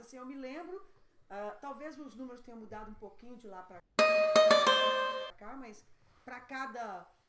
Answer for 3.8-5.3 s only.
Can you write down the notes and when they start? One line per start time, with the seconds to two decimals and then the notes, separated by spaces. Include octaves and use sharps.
3.99 D#5
4.36 D#5
4.51 D5
4.67 C5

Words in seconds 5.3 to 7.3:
cá, mas para cada